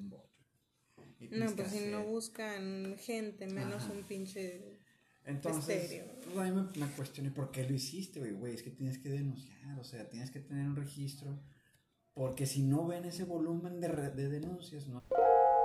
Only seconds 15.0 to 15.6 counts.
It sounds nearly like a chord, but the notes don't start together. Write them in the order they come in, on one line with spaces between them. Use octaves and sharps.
C5 F5 A#4 F#5 G#5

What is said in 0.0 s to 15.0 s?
un bocho. no, pues si no buscan gente, menos un pinche entonces, pues a mí me, cuestioné, ¿por qué lo hiciste, güey? Güey, es que tienes que denunciar, o sea, tienes que tener un registro porque si no ven ese volumen de, de denuncias, no